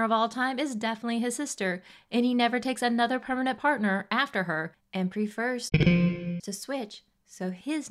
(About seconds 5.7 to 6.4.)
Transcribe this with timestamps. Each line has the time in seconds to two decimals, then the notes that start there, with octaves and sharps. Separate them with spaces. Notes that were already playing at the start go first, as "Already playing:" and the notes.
5.74 D#3
5.80 D3
5.86 F3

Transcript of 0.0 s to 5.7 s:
of all time is definitely his sister, and he never takes another permanent partner after her and prefers